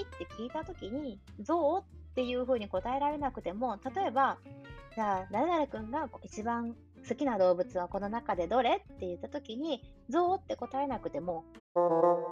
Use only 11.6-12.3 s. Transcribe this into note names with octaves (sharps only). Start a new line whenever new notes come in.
F3
E3
F3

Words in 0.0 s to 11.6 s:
って聞いたときに、象ってていうふうに答えられなくても、例えば、じゃあ、誰々君が一番好きな動物はこの中でどれって言った時に、象って答えなくても、